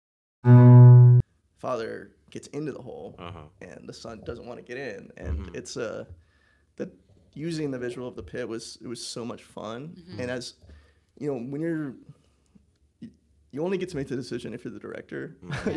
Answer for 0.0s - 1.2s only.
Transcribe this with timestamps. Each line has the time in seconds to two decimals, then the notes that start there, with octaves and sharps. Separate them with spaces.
0.45 B2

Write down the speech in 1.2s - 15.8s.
father gets into the hole, Uh-huh. and the son doesn't want to get in, and it's uh, a that using the visual of the pit was it was so much fun. And as you know, when you're you- you only get to make the decision if you're the director, mm.